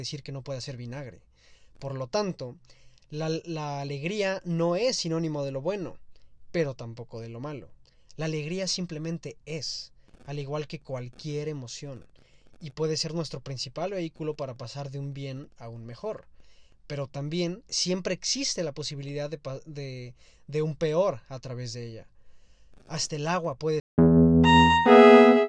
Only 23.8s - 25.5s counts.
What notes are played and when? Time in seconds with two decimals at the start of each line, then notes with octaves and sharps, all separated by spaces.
23.98 E2
24.45 A#5
24.86 A#3 B3 G#4 E5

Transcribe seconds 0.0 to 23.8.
decir que no pueda ser vinagre. Por lo tanto, la alegría no es sinónimo de lo bueno, pero tampoco de lo malo. La alegría simplemente es, al igual que cualquier emoción, y puede ser nuestro principal vehículo para pasar de un bien a un mejor. Pero también siempre existe la posibilidad de, de, un peor a través de ella. Hasta el agua puede